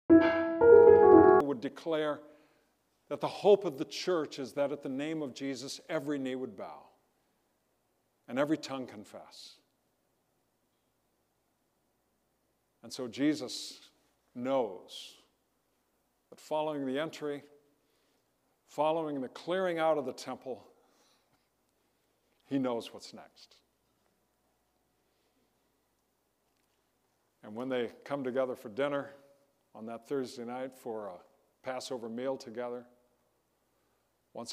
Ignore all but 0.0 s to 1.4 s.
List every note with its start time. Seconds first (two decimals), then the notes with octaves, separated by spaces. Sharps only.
0.10 E4
0.61 A#4
0.72 G#4
0.87 G#4
1.03 F#4
1.13 E4
1.18 F#4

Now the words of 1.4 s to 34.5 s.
would declare, that the hope of the church is that at the name of Jesus, every knee would bow and every tongue confess. And so Jesus knows that following the entry following the clearing out of the temple, he knows what's next. And when they come together for dinner on that Thursday night for a Passover meal together, once